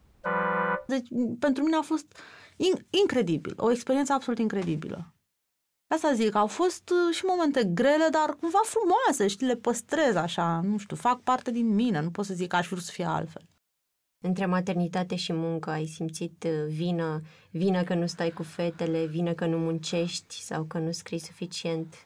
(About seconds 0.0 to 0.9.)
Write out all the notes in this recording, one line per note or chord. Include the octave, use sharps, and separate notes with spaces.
F3 G3 B4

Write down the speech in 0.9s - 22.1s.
Deci, pentru mine a fost in- incredibil, o experiență absolut incredibilă. Asta zic, au fost uh, și momente grele, dar cumva frumoase, știi, le păstrez așa, nu știu, fac parte din mine, nu pot să zic că aș vrea să fie altfel. Între maternitate și muncă ai simțit uh, vină, vină că nu stai cu fetele, vină că nu muncești sau că nu scrii suficient?